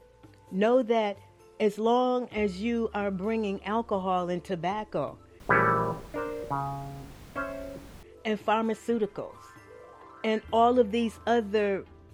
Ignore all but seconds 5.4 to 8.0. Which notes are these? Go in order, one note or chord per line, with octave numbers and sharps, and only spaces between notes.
A#1 E3 G3 A3 C#4
D4 A#4 C5
C#3
C#4 C5 E5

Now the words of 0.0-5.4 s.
know that as long as you are bringing alcohol and tobacco